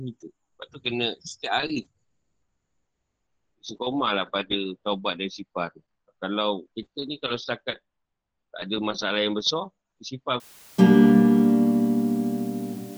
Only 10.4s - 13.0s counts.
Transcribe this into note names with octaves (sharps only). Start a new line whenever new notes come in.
B2 G3 A#3 D4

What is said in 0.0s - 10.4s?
kita. Lepas tu kena setiap hari. Sekomah lah pada taubat dan sifat tu. Kalau kita ni kalau setakat tak ada masalah yang besar, sifat